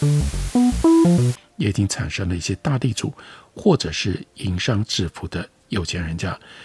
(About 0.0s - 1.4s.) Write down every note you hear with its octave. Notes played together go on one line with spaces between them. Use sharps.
D3
C#2
F#1
B3
A#1
E4
F3
B2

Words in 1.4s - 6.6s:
也已经产生了一些大地主或者是营商致富的有钱人家。